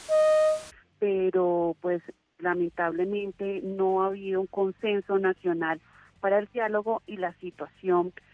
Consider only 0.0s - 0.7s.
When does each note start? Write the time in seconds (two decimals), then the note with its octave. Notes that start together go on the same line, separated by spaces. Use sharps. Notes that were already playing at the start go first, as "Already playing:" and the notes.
0.10 D#5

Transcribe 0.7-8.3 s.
pero pues lamentablemente no ha habido un consenso nacional para el diálogo y la situación